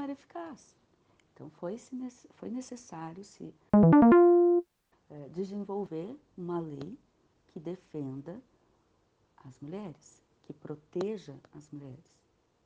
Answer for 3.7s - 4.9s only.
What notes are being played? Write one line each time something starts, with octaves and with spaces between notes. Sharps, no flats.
G#3
E3
D4
A#3
F4